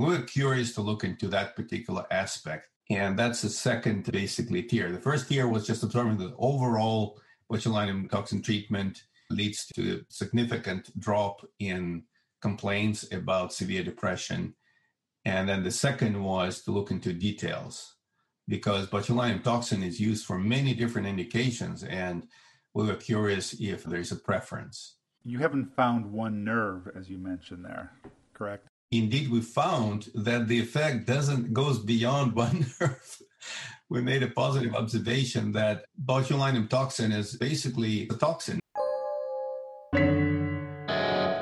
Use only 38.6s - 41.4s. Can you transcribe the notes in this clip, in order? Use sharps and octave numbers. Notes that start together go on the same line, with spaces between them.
C5 D5 G#5
F#2 D3 D#3 C#5 B6
F#2 G#3 E5